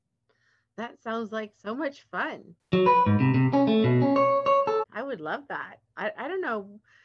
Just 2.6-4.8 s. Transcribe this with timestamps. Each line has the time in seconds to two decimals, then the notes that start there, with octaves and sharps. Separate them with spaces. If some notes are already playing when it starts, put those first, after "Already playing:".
2.73 F#3
2.86 B4
3.06 G#2
3.20 C3
3.34 C3
3.53 C#4
3.67 A3
3.84 B2
4.02 C#4
4.16 C#5
4.46 C#5
4.67 A4